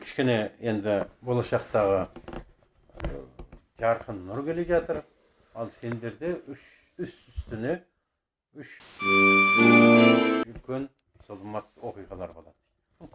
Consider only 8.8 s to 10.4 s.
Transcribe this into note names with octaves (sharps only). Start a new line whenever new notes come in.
G2 D6
A#2 G#3 D4 F#4
C4 E4 A4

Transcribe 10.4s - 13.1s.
үлкен зұлмат оқиғалар болады. Бұл